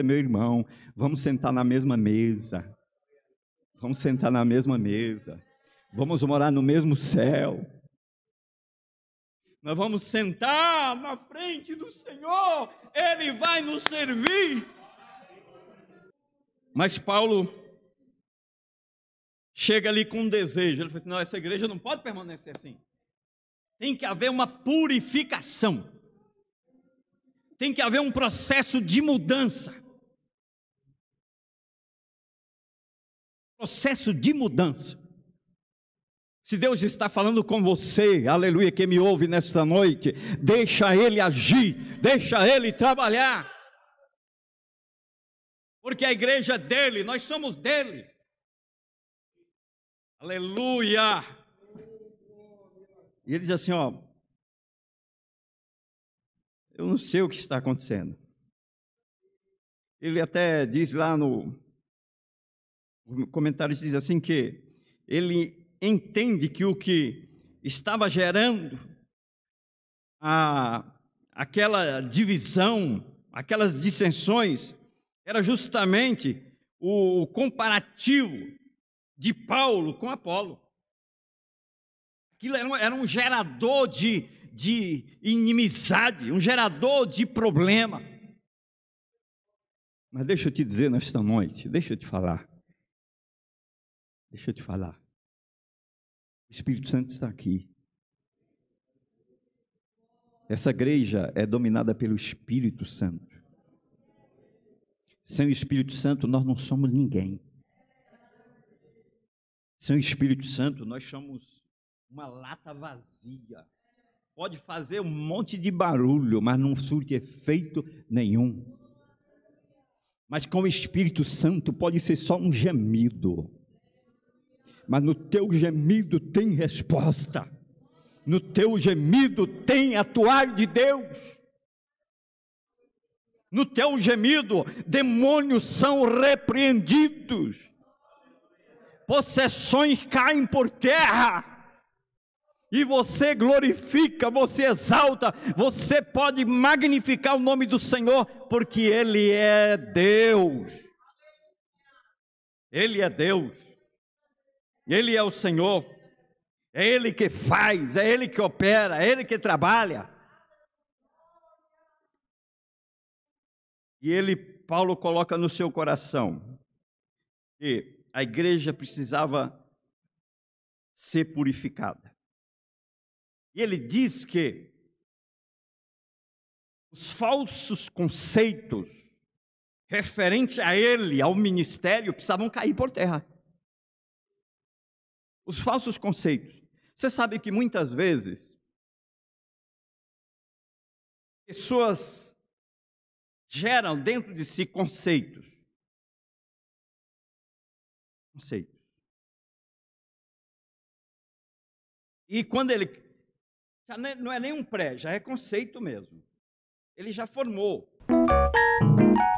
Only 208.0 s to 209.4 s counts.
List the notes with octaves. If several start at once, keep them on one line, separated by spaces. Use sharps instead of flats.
B3 E4 E5
C#2 C#5 F#5 D6
A#4 A5 A#5 G#6 A#6
A#2 D3 D#3 G#3
G#3 A#3 D#4 F4
F#5 G#5 A#5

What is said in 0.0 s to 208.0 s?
meu irmão, vamos sentar na mesma mesa. Vamos sentar na mesma mesa. Vamos morar no mesmo céu. Nós vamos sentar na frente do Senhor, Ele vai nos servir. Mas Paulo chega ali com um desejo. Ele fala assim: não, essa igreja não pode permanecer assim. Tem que haver uma purificação. Tem que haver um processo de mudança. Processo de mudança. Se Deus está falando com você, aleluia, que me ouve nesta noite, deixa Ele agir, deixa Ele trabalhar. Porque a igreja é dele, nós somos dele. Aleluia! E ele diz assim: Ó, eu não sei o que está acontecendo. Ele até diz lá no comentário diz assim que ele entende que o que estava gerando a, aquela divisão, aquelas dissensões, era justamente o comparativo de Paulo com Apolo. Aquilo era um, era um gerador de, de inimizade, um gerador de problema. Mas deixa eu te dizer nesta noite, deixa eu te falar. Deixa eu te falar. O Espírito Santo está aqui. Essa igreja é dominada pelo Espírito Santo. Sem o Espírito Santo, nós não somos ninguém. Sem o Espírito Santo, nós somos uma lata vazia. Pode fazer um monte de barulho, mas não surte efeito nenhum. Mas com o Espírito Santo pode ser só um gemido. Mas no teu gemido tem resposta. No teu gemido tem atuar de Deus. No teu gemido, demônios são repreendidos. Possessões caem por terra e você glorifica, você exalta, você pode magnificar o nome do Senhor, porque Ele é Deus. Ele é Deus, Ele é o Senhor, é Ele que faz, é Ele que opera, é Ele que trabalha. E ele, Paulo, coloca no seu coração que a igreja precisava ser purificada. E ele diz que os falsos conceitos referentes a ele, ao ministério, precisavam cair por terra. Os falsos conceitos. Você sabe que muitas vezes pessoas geram dentro de si conceitos. Conceitos. E quando ele é, não é nem um pré, já é conceito mesmo. Ele já formou,